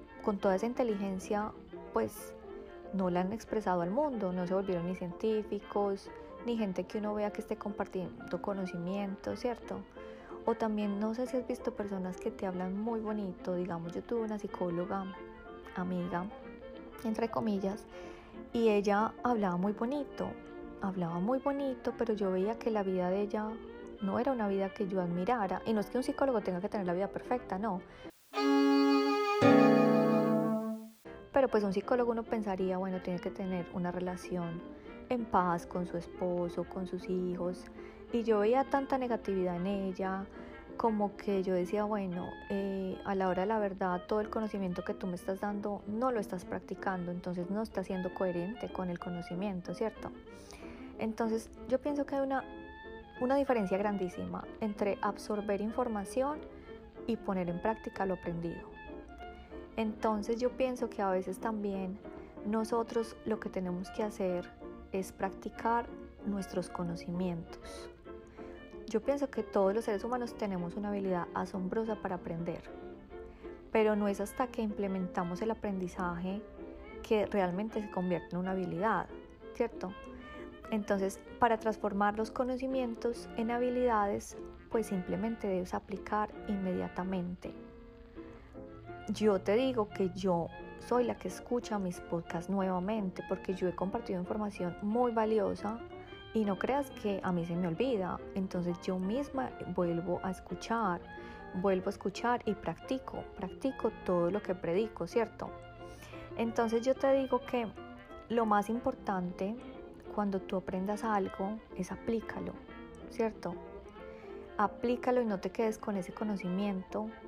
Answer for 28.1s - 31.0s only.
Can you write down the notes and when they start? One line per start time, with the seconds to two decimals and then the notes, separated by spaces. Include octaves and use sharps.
28.34 C#4 G#4
29.41 D#3 A3 B3 C#4